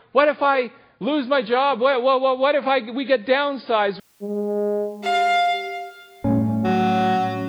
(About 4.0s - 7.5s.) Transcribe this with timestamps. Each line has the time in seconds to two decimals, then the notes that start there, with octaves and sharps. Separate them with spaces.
4.22 G#3
5.03 G4 F5
6.24 A2 G3 A3 C#4
6.64 F#3